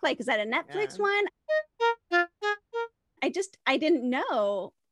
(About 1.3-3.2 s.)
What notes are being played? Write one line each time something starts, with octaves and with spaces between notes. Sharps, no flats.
D#5
A#4
F4
G#4
A#4